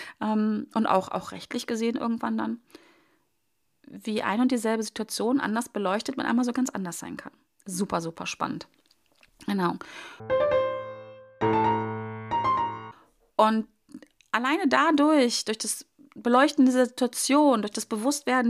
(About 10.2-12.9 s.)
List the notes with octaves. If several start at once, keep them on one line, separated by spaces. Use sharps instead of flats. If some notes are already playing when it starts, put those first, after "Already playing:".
Already playing: A2
C5
D5
C5
A2 A#5
A5
A#5
A#5
C6
A#5